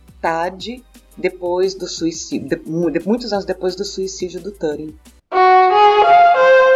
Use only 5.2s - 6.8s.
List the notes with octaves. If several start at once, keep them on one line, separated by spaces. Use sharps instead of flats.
F#4
G#4
F5
C5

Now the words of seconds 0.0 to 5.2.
tarde depois do suicídio, de, muitos anos depois do suicídio do Turing.